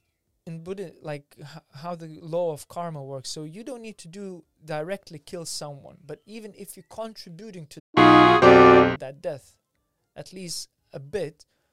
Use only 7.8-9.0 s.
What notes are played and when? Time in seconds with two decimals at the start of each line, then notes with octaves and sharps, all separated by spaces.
7.97 B1 D#4 F4 F#4 G#4
8.42 B1 F2 F#4 G4 C5 D5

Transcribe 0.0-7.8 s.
in Buddha, like h- how the law of karma works. So you don't need to do directly kill someone, but even if you're contributing to